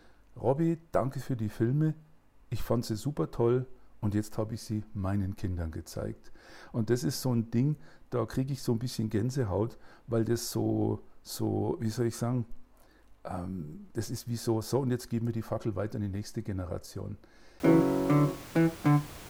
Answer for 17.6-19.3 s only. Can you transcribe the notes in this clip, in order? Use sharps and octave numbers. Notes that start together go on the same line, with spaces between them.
C#3 E3 F#3 C#4 E4 B4
D3
E3
D3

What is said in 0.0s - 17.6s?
Robby, danke für die Filme, ich fand sie super toll und jetzt habe ich sie meinen Kindern gezeigt. Und das ist so ein Ding, da kriege ich so ein bisschen Gänsehaut, weil das so, so, wie soll ich sagen, ähm, das ist wie so, so und jetzt geben wir die Fackel weiter an die nächste Generation